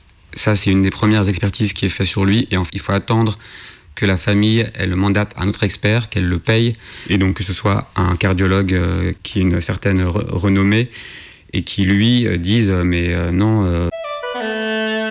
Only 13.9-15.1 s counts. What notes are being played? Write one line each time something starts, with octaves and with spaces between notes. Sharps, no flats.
E5
D5
B4
B3
A3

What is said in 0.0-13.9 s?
ça, c'est une des premières expertises qui est faite sur lui. Et il faut attendre que la famille elle mandate un autre expert, qu'elle le paye, et donc que ce soit un cardiologue euh, qui a une certaine renommée et qui lui euh, dise euh, mais non